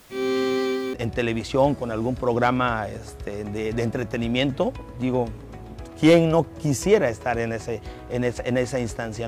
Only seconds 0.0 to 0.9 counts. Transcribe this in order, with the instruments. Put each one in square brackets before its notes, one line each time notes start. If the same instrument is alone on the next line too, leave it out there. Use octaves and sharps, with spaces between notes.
[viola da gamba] C4 G4